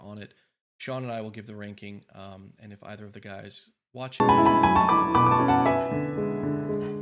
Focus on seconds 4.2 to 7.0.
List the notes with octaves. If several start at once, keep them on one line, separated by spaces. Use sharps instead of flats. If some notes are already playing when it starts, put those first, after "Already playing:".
Already playing: B2 G#3 C#4 A5 C#6
G#5 B5
E4
G#5 B5
F#3 G#5 B5
A5 C#6
E2 B5 D6
B2 B5 D6
D6
A5 C#6
C#4
F#5 A5
B3 E5 G#5
D3
G#3
D3
G#3